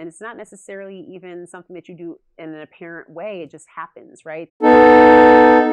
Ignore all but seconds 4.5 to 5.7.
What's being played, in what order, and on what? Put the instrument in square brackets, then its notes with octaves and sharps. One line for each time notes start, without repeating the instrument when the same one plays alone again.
[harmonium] B3 D#4 A4